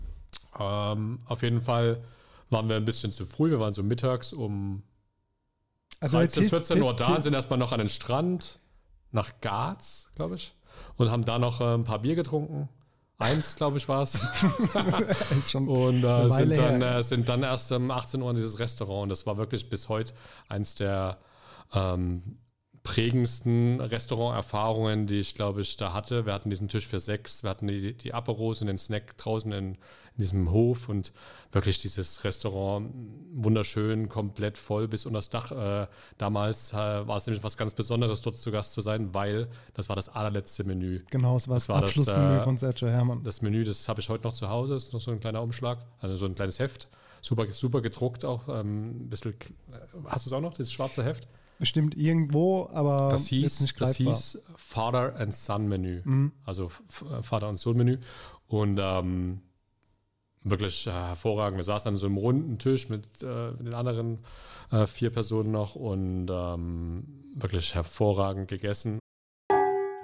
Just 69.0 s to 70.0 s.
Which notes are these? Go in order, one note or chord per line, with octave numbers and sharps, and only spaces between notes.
G4 F#5 G#5